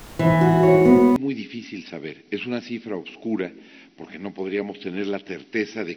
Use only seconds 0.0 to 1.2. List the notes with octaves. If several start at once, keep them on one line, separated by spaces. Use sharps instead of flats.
E3
F#4
C#5
B3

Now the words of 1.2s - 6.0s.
muy difícil saber. Es una cifra oscura porque no podríamos tener la certeza de